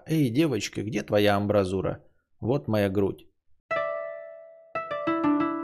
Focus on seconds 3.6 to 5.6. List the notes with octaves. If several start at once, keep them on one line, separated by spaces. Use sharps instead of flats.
E5
D5
E5
D5
E4
D4
E4